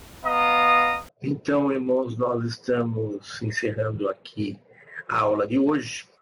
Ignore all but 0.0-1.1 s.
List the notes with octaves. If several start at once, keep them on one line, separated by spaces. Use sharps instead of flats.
B3 D#5 F5 A#5 D#6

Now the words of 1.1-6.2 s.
Então, irmãos, nós estamos encerrando aqui a aula de hoje,